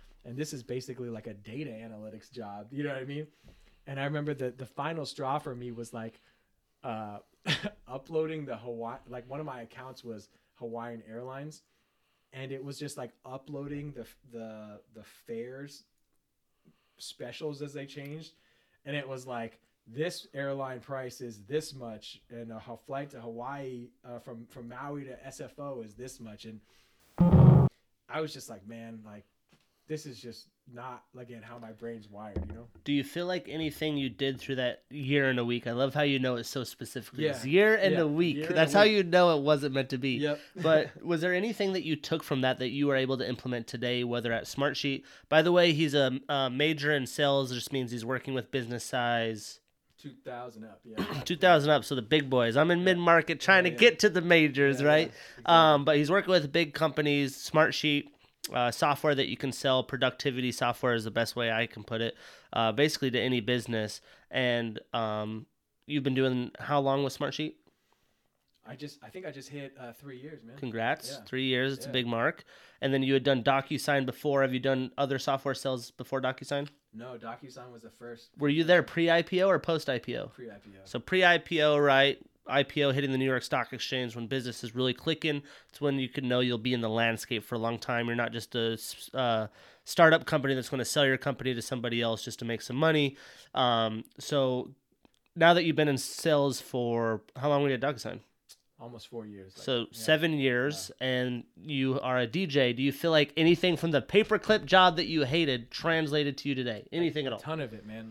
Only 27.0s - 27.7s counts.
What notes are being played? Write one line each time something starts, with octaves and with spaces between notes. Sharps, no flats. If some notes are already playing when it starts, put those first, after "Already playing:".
F3
F2 C3 D#3 F#3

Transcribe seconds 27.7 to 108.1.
i was just like man like this is just not again how my brain's wired you know Do you feel like anything you did through that year and a week? I love how you know it so specifically. Yeah. year and Yeah. a week. Year That's a how week. you know it wasn't meant to be. yep but was there anything that you took from that that you were able to implement today, whether at Smartsheet? By the way, he's a, a major in sales. It just means he's working with business size 2000 up yeah 2000 up, so the big boys. I'm in mid market trying Yeah, to yeah. get to the majors, Yeah, right? yeah, Um, but he's working with big companies, Smartsheet. Uh, software that you can sell, productivity software is the best way I can put it. Uh, basically to any business, and um, you've been doing how long with Smartsheet? I just i think i just hit uh, three years man Congrats, Yeah. three years. It's a big mark. And then you had done DocuSign before. Have you done other software sales before DocuSign? no docusign was the first Were you there pre IPO or post IPO? pre-ipo So pre IPO, right? IPO hitting the New York Stock Exchange, when business is really clicking, it's when you can know you'll be in the landscape for a long time. You're not just a uh, startup company that's going to sell your company to somebody else just to make some money. Um, so now that you've been in sales for how long were you at DocuSign? Almost four years. Like, so yeah. seven years, yeah. and you are a DJ. Do you feel like anything from the pay per click job that you hated translated to you today? Anything a, at all? A ton of it, man.